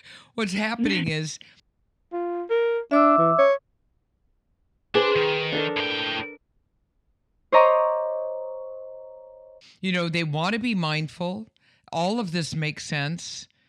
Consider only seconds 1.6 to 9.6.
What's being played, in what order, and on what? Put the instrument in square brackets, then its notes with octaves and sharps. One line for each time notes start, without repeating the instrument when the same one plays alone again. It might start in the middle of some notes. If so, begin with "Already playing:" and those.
[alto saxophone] F4
A#4
[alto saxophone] D4 [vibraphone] E5 D6 E6
[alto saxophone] E3
C#5
[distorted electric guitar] D4 [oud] G#4 [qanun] B4 C5 C6
[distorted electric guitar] D#3
[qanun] D4 A4 A#4
[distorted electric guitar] A2 G5
[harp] C5 C#5 D#5 A#5 C6 D6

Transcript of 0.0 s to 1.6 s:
what's happening is,